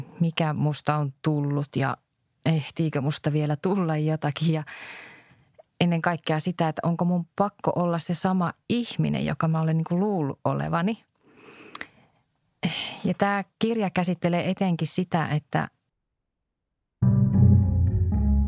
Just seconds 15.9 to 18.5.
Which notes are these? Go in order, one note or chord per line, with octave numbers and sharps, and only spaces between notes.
A#1 A2 C3 G3
F#2 B2 G3 G#3
A#1 F2
G#1
C#2 G#3